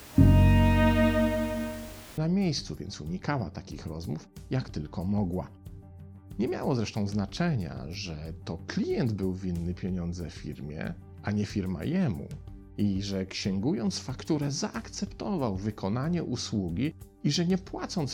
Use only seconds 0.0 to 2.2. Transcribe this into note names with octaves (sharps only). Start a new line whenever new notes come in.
F#1 A#3 C#4 D#4